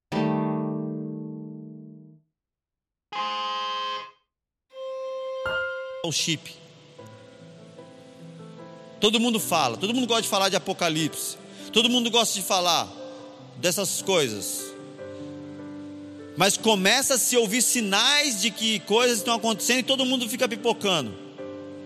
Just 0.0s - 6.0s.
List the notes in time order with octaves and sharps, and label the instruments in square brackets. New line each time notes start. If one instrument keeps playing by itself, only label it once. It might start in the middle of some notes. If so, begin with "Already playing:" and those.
[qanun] D#3 G3 A3
[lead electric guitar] G#4 C5
[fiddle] C5
[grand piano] F6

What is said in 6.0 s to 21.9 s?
o chip? Todo mundo fala, todo mundo gosta de falar de Apocalipse, todo mundo gosta de falar dessas coisas. Mas começa a se ouvir sinais de que coisas estão acontecendo e todo mundo fica pipocando.